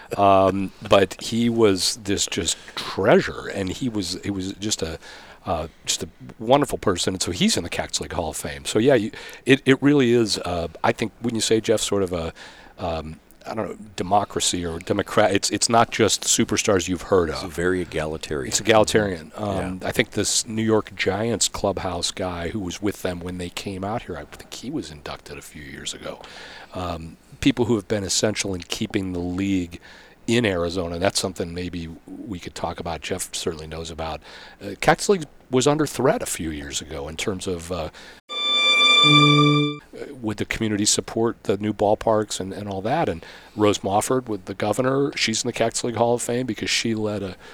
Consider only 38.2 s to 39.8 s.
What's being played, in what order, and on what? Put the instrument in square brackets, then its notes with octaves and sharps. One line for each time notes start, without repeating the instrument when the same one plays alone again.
[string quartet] D6
[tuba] D3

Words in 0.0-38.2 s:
um, but he was this just treasure. And he was he was just a uh, just a wonderful person. And so he's in the Cactus League Hall of Fame. So yeah, you, it it really is. Uh, I think when you say Jeff, sort of a um, I don't know democracy or democrat. It's it's not just superstars you've heard of. It's very egalitarian. It's egalitarian. Um, I think this New York Giants clubhouse guy who was with them when they came out here, I think he was inducted a few years ago. Um, people who have been essential in keeping the league in Arizona. That's something maybe we could talk about. Jeff certainly knows about. Uh, Cactus League was under threat a few years ago in terms of uh,